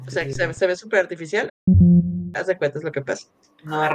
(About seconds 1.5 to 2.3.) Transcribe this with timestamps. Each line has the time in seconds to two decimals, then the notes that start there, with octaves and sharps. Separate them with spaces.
1.67 F#3
1.74 F#2
1.80 F3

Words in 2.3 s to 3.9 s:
haz de cuenta, es lo que pasa. No